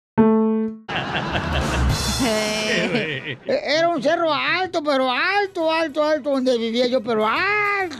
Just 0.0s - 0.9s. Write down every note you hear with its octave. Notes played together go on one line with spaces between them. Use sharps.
A3